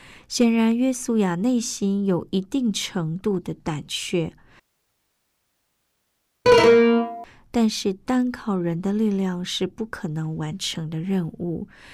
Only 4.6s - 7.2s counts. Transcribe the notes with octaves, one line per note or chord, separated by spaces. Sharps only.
B4
A#4
E4
A#3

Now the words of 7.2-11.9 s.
但是单靠人的力量是不可能完成的任务。